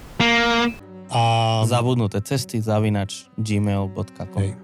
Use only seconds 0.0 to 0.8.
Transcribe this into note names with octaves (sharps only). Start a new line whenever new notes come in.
A#3